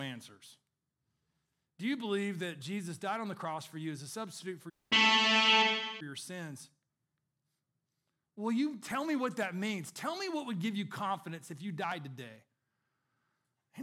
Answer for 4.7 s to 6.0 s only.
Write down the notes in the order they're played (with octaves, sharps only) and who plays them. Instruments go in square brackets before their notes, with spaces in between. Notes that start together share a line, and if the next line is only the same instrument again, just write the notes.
[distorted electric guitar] A3 A4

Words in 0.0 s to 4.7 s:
answers. Do you believe that Jesus died on the cross for you as a substitute for